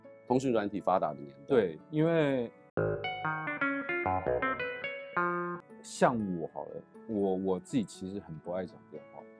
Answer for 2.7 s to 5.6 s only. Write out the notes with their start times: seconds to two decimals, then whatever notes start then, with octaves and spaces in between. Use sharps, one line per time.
2.77 G#1
3.04 F#5
3.25 D#3
3.47 D4
3.61 C#4
3.89 F4
4.06 F#2
4.27 B1
4.42 C4
4.60 B4
4.84 C#5
5.17 F3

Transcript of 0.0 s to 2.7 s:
通讯软体发达的年代。对，因为